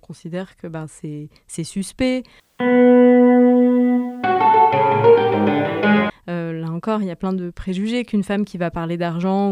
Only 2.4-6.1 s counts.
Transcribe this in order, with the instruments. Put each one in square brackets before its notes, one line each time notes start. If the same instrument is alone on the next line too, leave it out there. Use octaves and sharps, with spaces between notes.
[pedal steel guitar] B3
[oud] F#4
A4
A4
C#3
A#2
A#4
G4
G#2
D3
E3
G#3
F#2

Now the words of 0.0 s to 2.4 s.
considère que bah, c'est suspect.